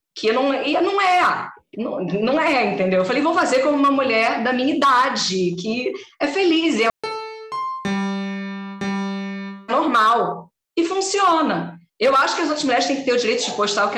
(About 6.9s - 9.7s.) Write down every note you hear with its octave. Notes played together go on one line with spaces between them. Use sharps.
A4
C6
G3
G3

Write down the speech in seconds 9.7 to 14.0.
normal. E funciona. Eu acho que as outras mulheres têm que ter o direito de postar o que